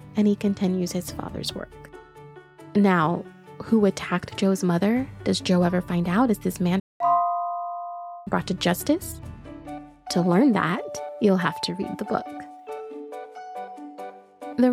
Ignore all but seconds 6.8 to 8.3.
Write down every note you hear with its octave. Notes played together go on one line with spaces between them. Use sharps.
F5 B5 C6 D#6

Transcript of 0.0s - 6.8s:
and he continues his father's work. Now, who attacked Joe's mother does Joe ever find out? Is this man